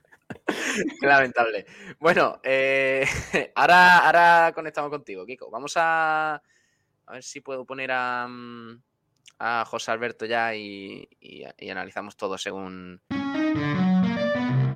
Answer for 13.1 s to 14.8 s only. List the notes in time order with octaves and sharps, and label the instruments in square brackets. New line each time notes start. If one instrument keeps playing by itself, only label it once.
[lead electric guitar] C#4
D#4
D3
F#3
A#3
D5
B3
C2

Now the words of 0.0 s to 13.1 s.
Qué lamentable. Bueno, eh, ahora, ahora conectamos contigo, Kiko. Vamos a, a ver si puedo poner a, mm, a José Alberto ya y, y- y analizamos todo según.